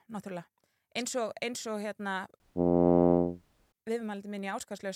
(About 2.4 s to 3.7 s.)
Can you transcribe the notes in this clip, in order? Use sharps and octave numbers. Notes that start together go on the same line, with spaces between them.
F2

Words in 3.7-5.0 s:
viðmældi minn í áskastlegu